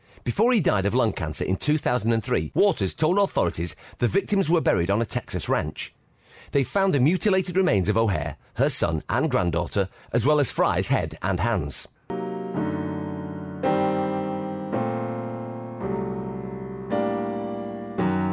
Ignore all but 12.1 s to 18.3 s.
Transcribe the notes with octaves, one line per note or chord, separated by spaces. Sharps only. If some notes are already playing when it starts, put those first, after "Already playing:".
Already playing: C3 F#3 A#3 D#4
F#2 D3 A3 D#4 A4
G2 D#3 G3 C4 G4
A#2 A3 C4
C2 C3 F#3 A3
A2 G3 A#3 D4
F#2 D#3 F#3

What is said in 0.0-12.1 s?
Before he died of lung cancer in 2003, Waters told authorities the victims were buried on a Texas ranch. They found the mutilated remains of O'Hair, her son and granddaughter, as well as Fry's head and hands.